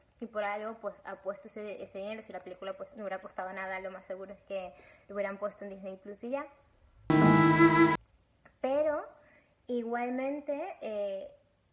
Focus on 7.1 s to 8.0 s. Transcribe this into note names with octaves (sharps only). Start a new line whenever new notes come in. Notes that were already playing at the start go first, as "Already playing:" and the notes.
Already playing: D#3 A3 E4
G#3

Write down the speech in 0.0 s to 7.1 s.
y por algo pues ha puesto ese, ese dinero. Si la película pues no hubiera costado nada, lo más seguro es que lo hubieran puesto en Disney Plus y ya.